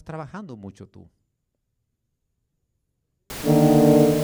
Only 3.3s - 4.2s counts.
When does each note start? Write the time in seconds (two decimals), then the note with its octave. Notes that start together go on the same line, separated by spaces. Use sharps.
3.45 D3 D#3 A#3